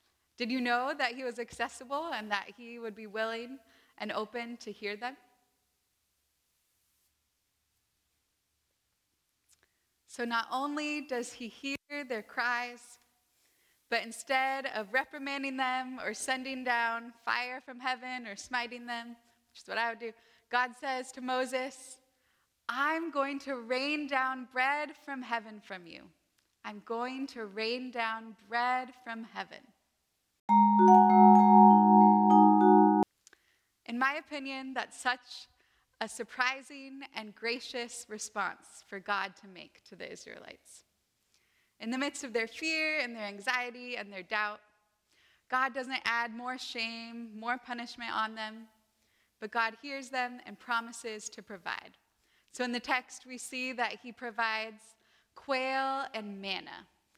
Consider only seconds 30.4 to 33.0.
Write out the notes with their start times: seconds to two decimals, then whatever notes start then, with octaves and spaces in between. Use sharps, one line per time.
30.49 G#3 A#5
30.79 F#4
30.88 F#5
30.95 G#5
31.10 G#3
31.35 G#5
31.39 G#3 A#5
31.70 D#4
32.01 G#3
32.30 D#4 G#5
32.61 F#4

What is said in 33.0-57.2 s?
In my opinion, that's such a surprising and gracious response for God to make to the Israelites. In the midst of their fear and their anxiety and their doubt, God doesn't add more shame, more punishment on them, but God hears them and promises to provide. So in the text, we see that He provides quail and manna.